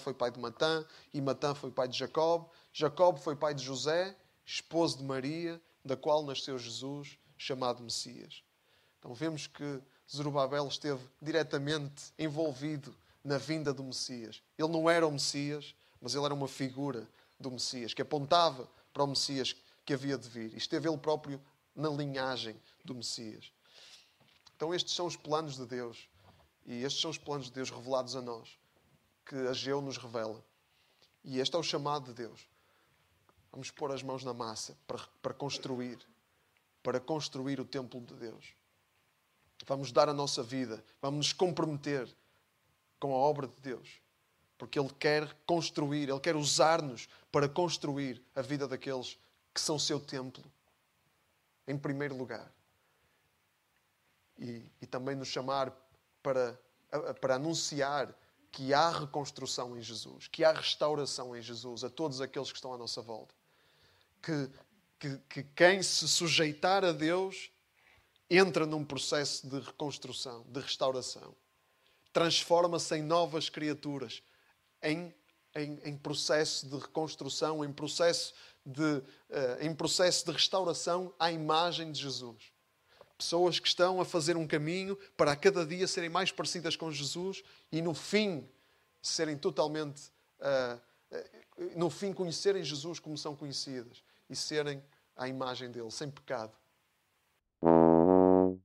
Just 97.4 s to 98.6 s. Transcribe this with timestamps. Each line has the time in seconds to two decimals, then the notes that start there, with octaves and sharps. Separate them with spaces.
97.63 E2
98.05 F#2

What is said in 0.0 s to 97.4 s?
foi pai de Matã, e Matã foi pai de Jacob, Jacob foi pai de José, esposo de Maria, da qual nasceu Jesus, chamado Messias. Então vemos que Zorobabel esteve diretamente envolvido na vinda do Messias. Ele não era o Messias, mas ele era uma figura do Messias, que apontava para o Messias que havia de vir. E esteve ele próprio na linhagem do Messias. Então, estes são os planos de Deus. E estes são os planos de Deus revelados a nós, que Ageu nos revela. E este é o chamado de Deus. Vamos pôr as mãos na massa para, para construir, para construir o templo de Deus. Vamos dar a nossa vida, vamos nos comprometer com a obra de Deus, porque Ele quer construir, Ele quer usar-nos para construir a vida daqueles que são seu templo, em primeiro lugar. E, e também nos chamar para, para anunciar que há reconstrução em Jesus, que há restauração em Jesus a todos aqueles que estão à nossa volta. Que, que, que quem se sujeitar a Deus entra num processo de reconstrução, de restauração. Transforma-se em novas criaturas, em, em, em, processo de reconstrução, em processo de, uh, em processo de restauração à imagem de Jesus. Pessoas que estão a fazer um caminho para a cada dia serem mais parecidas com Jesus e no fim serem totalmente. Uh, uh, no fim, conhecerem Jesus como são conhecidas e serem à imagem dele, sem pecado.